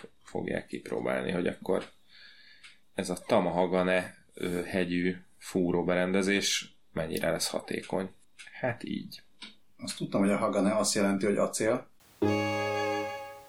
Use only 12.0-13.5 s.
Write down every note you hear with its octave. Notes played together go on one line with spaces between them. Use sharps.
G#2 G#4 C#5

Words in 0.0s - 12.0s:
fogják kipróbálni, hogy akkor ez a Tamahagane hegyű fúróberendezés mennyire lesz hatékony. Hát így. Azt tudtam, hogy a Hagane azt jelenti, hogy acél.